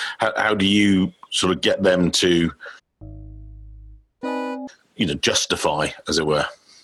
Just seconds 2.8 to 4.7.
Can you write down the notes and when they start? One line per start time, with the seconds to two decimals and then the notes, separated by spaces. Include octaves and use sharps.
3.01 G#1
4.23 C4 D#4 B4 D5 D#5 G#5 A5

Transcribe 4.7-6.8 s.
you know, justify, as it were?